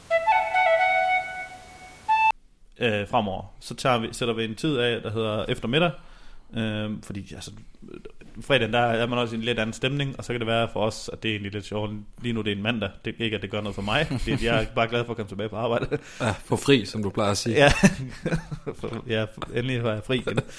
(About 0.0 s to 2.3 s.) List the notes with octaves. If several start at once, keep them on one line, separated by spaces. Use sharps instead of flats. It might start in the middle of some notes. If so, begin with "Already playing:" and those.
E5
A5
F#5
F#5
E5
F#5
A5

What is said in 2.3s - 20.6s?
øh, fremover. Så tager vi, sætter vi en tid af, der hedder eftermiddag. Øh, fordi altså, fredagen, der er man også i en lidt anden stemning, og så kan det være for os, at det er egentlig lidt sjovt. Lige nu det er en mandag, det er ikke, at det gør noget for mig, fordi jeg er bare glad for at komme tilbage på arbejde. Ja, for fri, som du plejer at sige. Ja, for, ja endelig var jeg fri.